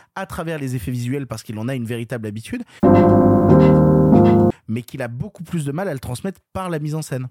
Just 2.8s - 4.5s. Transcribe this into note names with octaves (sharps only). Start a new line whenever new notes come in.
G#1 G2 F3 C4
D#2 D#3 G3 C4
G#2 F3 A#3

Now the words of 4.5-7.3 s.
mais qu'il a beaucoup plus de mal à le transmettre par la mise en scène.